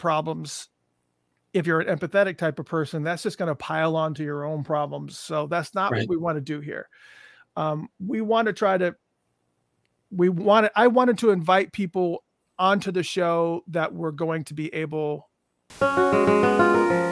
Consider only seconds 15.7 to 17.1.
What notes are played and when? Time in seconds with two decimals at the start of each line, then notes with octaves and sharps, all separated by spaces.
15.81 C#4
15.97 F#4
16.12 G#3
16.27 G#3
16.43 B3
16.59 F4
16.74 A#4
16.90 F3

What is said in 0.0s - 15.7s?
problems, if you're an empathetic type of person, that's just going to pile onto your own problems. So that's not right. what we want to do here. Um, we want to try to. We wanted. I wanted to invite people onto the show that were going to be able